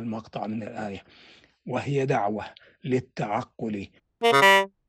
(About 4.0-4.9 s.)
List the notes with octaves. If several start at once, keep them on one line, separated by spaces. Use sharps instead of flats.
A#3
C#3
G3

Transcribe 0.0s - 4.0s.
المقطع من الآية. وهي دعوة للتعقل